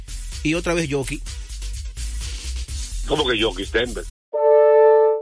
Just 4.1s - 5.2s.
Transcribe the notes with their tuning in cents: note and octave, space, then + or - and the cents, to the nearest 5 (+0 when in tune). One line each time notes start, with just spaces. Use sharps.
A4 +0 D5 +10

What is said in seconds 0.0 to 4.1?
Y otra vez Yoki. Como que Jokic, Denver.